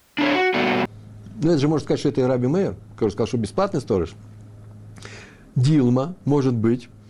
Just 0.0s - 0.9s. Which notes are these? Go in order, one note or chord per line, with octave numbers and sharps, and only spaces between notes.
D4 E4 G#4 C#5
F#4
A#2 G3 A3 B3 F#4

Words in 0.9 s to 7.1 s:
Ну, это же можно сказать, что это и Раби Мейер, который сказал, что бесплатный сторож. Дилма, может быть,